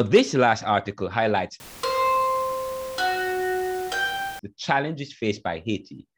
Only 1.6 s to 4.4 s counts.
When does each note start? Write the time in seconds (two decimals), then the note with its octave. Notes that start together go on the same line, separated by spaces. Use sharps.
1.83 C5
2.98 F#4
3.92 G5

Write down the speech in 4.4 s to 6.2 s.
the challenges faced by Haiti,